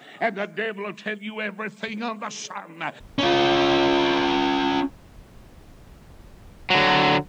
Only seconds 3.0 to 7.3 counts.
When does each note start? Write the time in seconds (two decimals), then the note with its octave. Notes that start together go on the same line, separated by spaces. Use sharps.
3.19 C#4 F4
6.70 D3 F#3